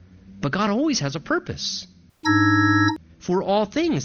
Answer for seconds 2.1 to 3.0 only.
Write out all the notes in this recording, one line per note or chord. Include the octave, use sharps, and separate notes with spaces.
G#2 D4 D#4 E6 G#6 A#6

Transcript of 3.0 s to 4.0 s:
for all things.